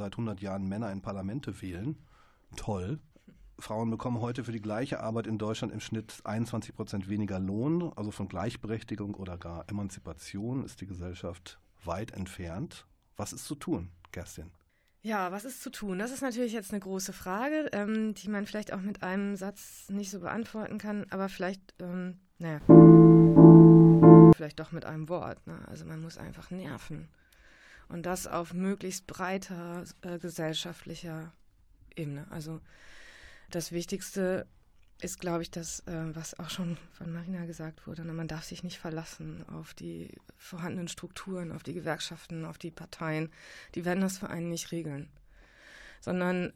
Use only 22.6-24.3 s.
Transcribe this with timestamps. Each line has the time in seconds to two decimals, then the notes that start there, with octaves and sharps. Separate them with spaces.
22.69 E3 A3 D4 F4
23.36 E3 A3 D4 F4
24.02 E3 A3 D4 F4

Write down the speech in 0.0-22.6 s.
seit 100 Jahren Männer in Parlamente wählen. Toll. Frauen bekommen heute für die gleiche Arbeit in Deutschland im Schnitt 21 Prozent weniger Lohn. Also von Gleichberechtigung oder gar Emanzipation ist die Gesellschaft weit entfernt. Was ist zu tun, Kerstin? Ja, was ist zu tun? Das ist natürlich jetzt eine große Frage, ähm, die man vielleicht auch mit einem Satz nicht so beantworten kann, aber vielleicht, ähm, naja,